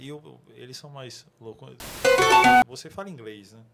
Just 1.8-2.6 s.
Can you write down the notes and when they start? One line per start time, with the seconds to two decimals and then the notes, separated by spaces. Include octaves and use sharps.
2.05 B4 C5
2.18 F#4 A4
2.30 F#4 A5
2.44 B3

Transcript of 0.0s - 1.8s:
E eu, eles são mais loucos.